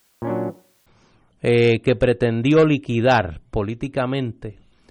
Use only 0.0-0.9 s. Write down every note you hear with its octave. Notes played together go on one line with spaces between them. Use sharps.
A#2 F#3 C#4 D4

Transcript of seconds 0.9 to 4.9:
eh, que pretendió liquidar políticamente